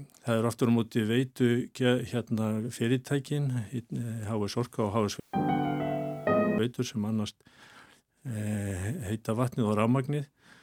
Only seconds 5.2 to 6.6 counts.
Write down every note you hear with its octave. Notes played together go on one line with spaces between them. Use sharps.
D3 F#3 B3 G5
F#5
F5
E5
A2 F3 G#3 B3 D#5